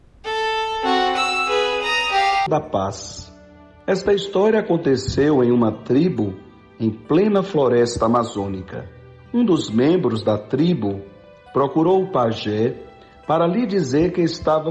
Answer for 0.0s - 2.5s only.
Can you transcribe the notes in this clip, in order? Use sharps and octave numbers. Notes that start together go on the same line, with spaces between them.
A4
C4 F#4
E6
G#4 B4
A#5 D#6
G4 F5